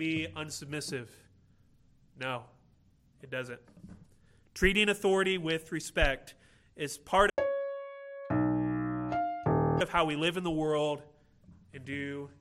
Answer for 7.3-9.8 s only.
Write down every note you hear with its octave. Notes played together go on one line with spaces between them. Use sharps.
C#5
B1
F5
D#1